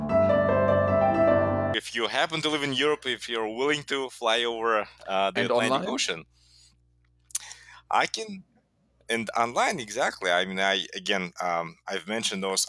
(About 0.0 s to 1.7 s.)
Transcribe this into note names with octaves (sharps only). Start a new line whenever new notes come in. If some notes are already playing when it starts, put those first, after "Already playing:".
Already playing: D2
G2 E5
G1 D5
G2 C5
G1 D5
G2 E5
G5
E3
E5
G1 D5
G1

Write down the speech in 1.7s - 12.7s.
if you happen to live in Europe, if you're willing to fly over uh, the and Atlantic online? Ocean, I can and online exactly. I mean i again um, i've mentioned those